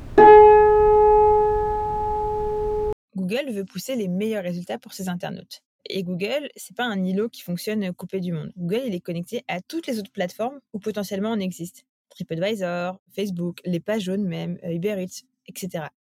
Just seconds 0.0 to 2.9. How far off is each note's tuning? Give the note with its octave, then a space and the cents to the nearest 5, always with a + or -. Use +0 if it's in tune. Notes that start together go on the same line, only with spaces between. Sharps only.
G#4 +35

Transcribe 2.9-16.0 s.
Google veut pousser les meilleurs résultats pour ses internautes. Et Google, c'est pas un îlot qui fonctionne coupé du monde. Google, il est connecté à toutes les autres plateformes où potentiellement on existe. TripAdvisor, Facebook, les pages jaunes même, euh, Uber Eats, etc.